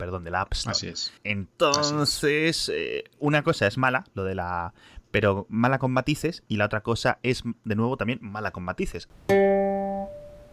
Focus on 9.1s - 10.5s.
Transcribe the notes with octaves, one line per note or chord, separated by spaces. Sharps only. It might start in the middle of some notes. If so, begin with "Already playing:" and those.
G3